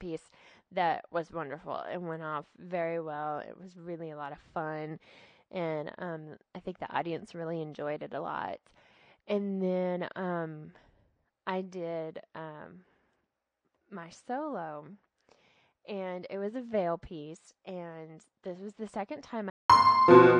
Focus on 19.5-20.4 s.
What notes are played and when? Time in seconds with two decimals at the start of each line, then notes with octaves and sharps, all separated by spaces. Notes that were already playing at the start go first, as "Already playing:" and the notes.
19.70 C6
20.08 B2 F3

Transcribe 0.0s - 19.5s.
piece that was wonderful. It went off very well. It was really a lot of fun. And um, I think the audience really enjoyed it a lot. And then um, I did um, my solo, and it was a veil piece. And this was the second time